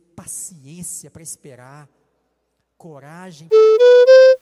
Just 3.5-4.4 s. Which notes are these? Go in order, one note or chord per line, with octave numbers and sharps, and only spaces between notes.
A4
B4
C5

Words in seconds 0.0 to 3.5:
paciência para esperar. Coragem